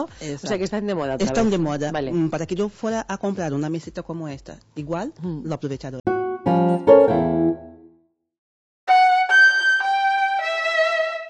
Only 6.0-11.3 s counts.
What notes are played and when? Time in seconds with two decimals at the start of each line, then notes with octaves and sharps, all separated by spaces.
6.07 F#4
6.46 F3 G3 C#4
6.87 C#4 A4 A#4 C5 C#5
7.08 E2 E4 F5 G5
8.88 F#5
9.30 G6
9.83 G5
10.42 E5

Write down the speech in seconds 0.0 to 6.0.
O sea que están de moda Están vez. de moda. Vale. Mm, Para que yo fuera a comprar una mesita como esta, igual, lo he aprovechado